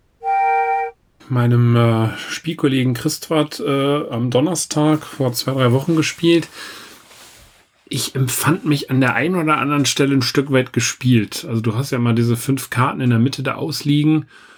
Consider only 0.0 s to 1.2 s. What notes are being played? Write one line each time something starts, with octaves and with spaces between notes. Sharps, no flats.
A#4 G5